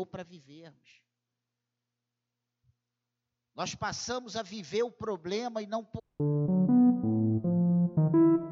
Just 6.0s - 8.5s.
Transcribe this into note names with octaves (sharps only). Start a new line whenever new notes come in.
D3
F#3
B3
A2
F3
D#3
E4